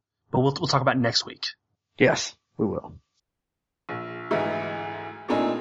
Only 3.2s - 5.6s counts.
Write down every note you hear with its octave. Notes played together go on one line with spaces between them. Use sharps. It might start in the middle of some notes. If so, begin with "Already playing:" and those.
A#1
D2 G#2 E3 D#4 E4
A#2 A3 C4 D4 D#4 G#5